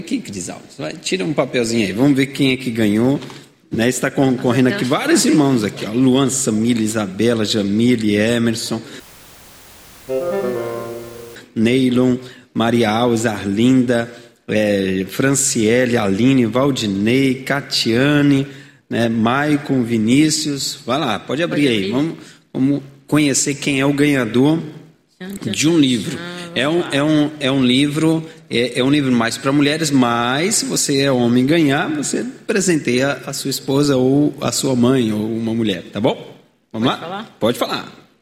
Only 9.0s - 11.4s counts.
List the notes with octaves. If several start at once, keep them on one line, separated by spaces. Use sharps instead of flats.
C3
F3
G3
B2
A#2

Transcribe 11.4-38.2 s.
Neilon, Maria Alves, Arlinda, é, Franciele, Aline, Valdinei, Catiane, né, Maicon, Vinícius. Vai lá, pode abrir pode aí. Vamos, vamos conhecer quem é o ganhador de um livro. É um, é um, é um livro é, é um livro mais para mulheres, mas se você é homem ganhar, você presenteia a sua esposa ou a sua mãe ou uma mulher, tá bom? Vamos pode lá? Falar? Pode falar.